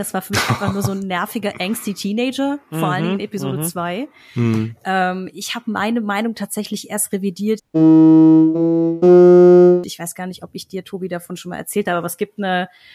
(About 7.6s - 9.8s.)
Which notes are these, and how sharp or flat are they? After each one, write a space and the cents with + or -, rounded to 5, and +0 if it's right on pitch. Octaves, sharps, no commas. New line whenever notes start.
D#3 +40
E3 +10
F3 +35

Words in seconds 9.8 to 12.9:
Ich weiß gar nicht, ob ich dir, Tobi, davon schon mal erzählt habe, aber es gibt eine